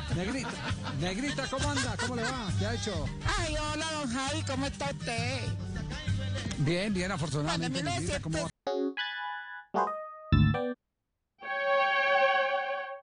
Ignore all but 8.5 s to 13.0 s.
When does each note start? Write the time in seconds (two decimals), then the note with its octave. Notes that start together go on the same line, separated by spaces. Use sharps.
8.67 C#4 F#4 G#4
8.97 G#5 B5 F#6 G#6 A6
9.74 G3 A3 F#4 G#4 B4 C5
9.87 D#5
10.32 G#1 D2 E6 A6
10.54 B3 D5 G5
11.45 C#5 G5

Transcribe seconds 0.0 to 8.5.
Negrita, negrita, ¿cómo anda? ¿Cómo le va? ¿Qué ha hecho? Ay, hola, don Javi, ¿cómo está usted? Bien, bien, afortunadamente. Negrita, ¿Cómo va 1900.